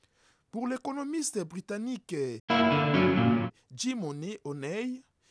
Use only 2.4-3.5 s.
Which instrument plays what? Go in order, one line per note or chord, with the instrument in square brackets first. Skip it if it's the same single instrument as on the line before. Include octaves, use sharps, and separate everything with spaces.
[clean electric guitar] A#3 E4
D3
F#3 C#4
A#2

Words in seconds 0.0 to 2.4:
Pour l'économiste britannique